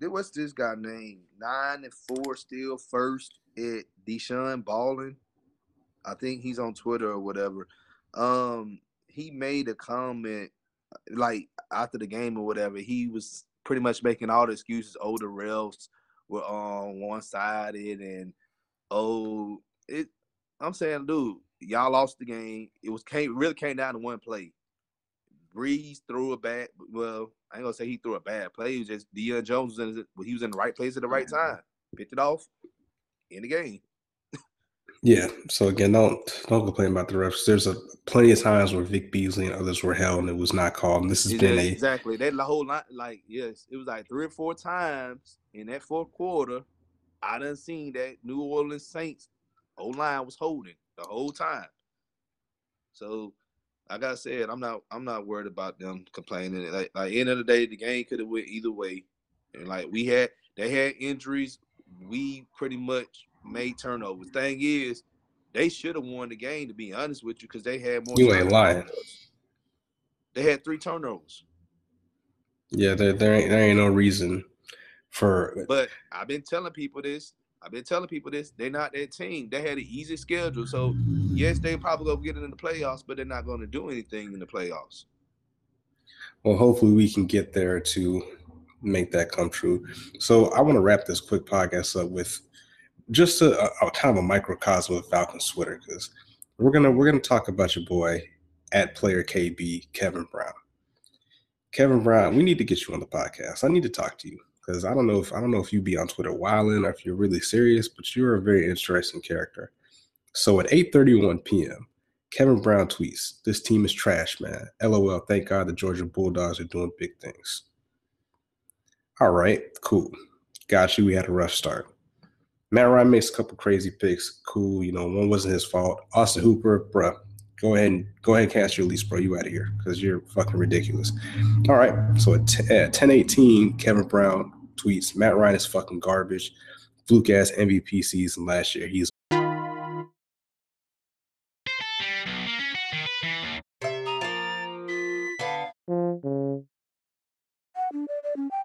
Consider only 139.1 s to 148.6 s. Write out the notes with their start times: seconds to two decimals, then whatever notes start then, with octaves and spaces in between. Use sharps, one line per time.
139.31 D#3 F4 B5
141.67 C5
141.81 A4
142.00 G3
142.26 B1
142.47 A#3
142.59 C#4
142.75 F#4
142.93 D#3
143.06 B4
143.23 E3
143.43 D#2
143.82 C3 E5
144.06 A#5 D#6
144.21 F3 A#3 A6
144.88 F4 B6
145.39 D3 B3 F5
145.88 F3
146.24 C#3
147.76 F#5
147.93 D4
148.08 D5
148.23 D5
148.37 C#4
148.51 G5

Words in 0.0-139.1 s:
What's this guy named? Nine and four still first at Deshaun Balling. I think he's on Twitter or whatever. Um, he made a comment like after the game or whatever. He was pretty much making all the excuses. Oh, the refs were on one sided and oh it I'm saying, dude, y'all lost the game. It was came really came down to one play. Brees threw a bad. Well, I ain't gonna say he threw a bad play. It was just Deion Jones was in. It, but he was in the right place at the right time. Picked it off in the game. yeah. So again, don't don't complain about the refs. There's a plenty of times where Vic Beasley and others were held and it was not called. And this has been a exactly that the whole lot. Like yes, it was like three or four times in that fourth quarter. I done seen that New Orleans Saints O line was holding the whole time. So, like I said, I'm not I'm not worried about them complaining. Like, like end of the day, the game could have went either way. And like we had, they had injuries. We pretty much made turnovers. Thing is, they should have won the game. To be honest with you, because they had more. You ain't lying. They had three turnovers. Yeah, there there ain't there ain't no reason for. But I've been telling people this. I've been telling people this. They're not that team. They had an easy schedule. So yes, they probably go get it in the playoffs, but they're not going to do anything in the playoffs. Well, hopefully we can get there to make that come true. So I want to wrap this quick podcast up with just a, a kind of a microcosm of Falcons Twitter because we're gonna we're gonna talk about your boy at player KB Kevin Brown. Kevin Brown, we need to get you on the podcast. I need to talk to you because I don't know if I don't know if you be on Twitter wilding or if you're really serious, but you're a very interesting character. So at 8:31 p.m., Kevin Brown tweets, "This team is trash, man. LOL. Thank God the Georgia Bulldogs are doing big things." All right, cool. Got you. We had a rough start. Matt Ryan makes a couple crazy picks. Cool. You know, one wasn't his fault. Austin Hooper, bruh, Go ahead and go ahead and cast your lease, bro. You out of here because you're fucking ridiculous. All right. So at, t- at 1018, Kevin Brown tweets Matt Ryan is fucking garbage. Fluke ass MVP season last year. He's